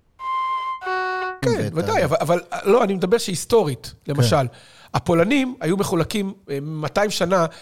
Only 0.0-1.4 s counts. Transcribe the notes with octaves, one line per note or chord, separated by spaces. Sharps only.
C6
F#4